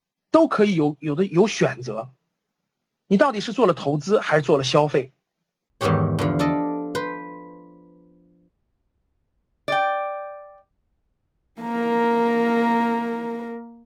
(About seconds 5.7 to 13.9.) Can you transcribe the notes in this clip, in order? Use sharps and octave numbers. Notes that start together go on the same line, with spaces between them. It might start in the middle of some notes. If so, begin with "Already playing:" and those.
E2 G#2 D#3 E3 G4 C#5
E2 D3 F3
D4 A4 D5 D#5
B4 C5
D5 G5
A#3 A#4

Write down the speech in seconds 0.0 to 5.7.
都可以有有的有选择，你到底是做了投资还是做了消费？